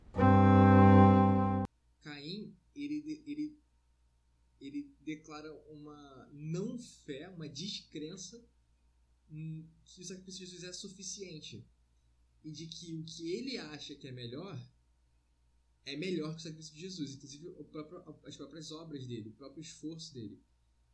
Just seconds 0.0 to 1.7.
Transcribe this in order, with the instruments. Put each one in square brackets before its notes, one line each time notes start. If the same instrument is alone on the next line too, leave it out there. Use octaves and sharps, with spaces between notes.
[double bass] G2 C4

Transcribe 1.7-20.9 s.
Caim ele, ele, ele declara uma não fé, uma descrença que o sacrifício de Jesus é suficiente e de que o que ele acha que é melhor é melhor que o sacrifício de Jesus, inclusive próprio, as próprias obras dele, o próprio esforço dele.